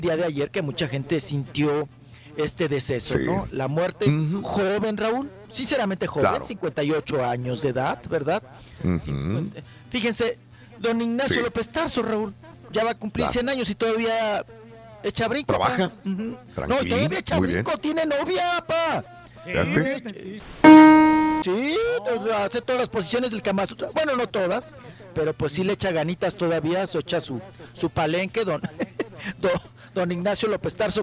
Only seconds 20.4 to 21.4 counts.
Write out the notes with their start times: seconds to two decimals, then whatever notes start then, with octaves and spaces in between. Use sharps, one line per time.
20.64 D#4